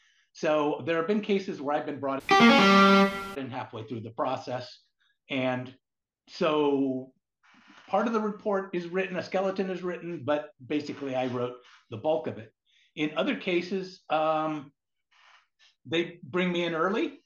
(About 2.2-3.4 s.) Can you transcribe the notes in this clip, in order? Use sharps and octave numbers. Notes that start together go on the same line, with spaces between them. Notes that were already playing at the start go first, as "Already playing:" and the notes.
G4
A#3
C#4
G3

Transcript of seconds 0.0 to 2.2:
So there have been cases where I've been brought